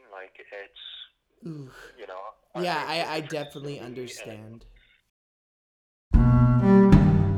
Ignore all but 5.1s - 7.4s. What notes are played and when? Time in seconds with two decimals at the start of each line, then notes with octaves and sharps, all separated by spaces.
6.14 B2 A#3
6.62 G3
6.92 G2 D#3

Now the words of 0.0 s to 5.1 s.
Like it's, Ooh. you know. yeah i i definitely decisions and, understand